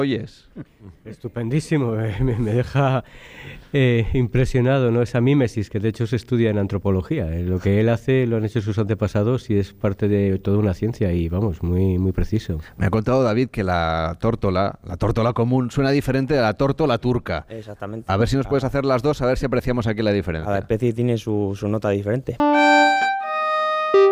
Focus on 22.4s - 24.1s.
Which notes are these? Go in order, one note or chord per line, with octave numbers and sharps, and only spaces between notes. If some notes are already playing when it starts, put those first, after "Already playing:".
Already playing: D4
G5
D#5
G4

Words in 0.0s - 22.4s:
oyes? Estupendísimo, eh, me, me deja eh, impresionado ¿no? esa mímesis que de hecho se estudia en antropología. Eh, lo que él hace lo han hecho sus antepasados y es parte de toda una ciencia y vamos, muy, muy preciso. Me ha contado David que la tórtola, la tórtola común, suena diferente de la tórtola turca. Exactamente. A ver si nos puedes hacer las dos, a ver si apreciamos aquí la diferencia. Cada especie tiene su, su nota diferente.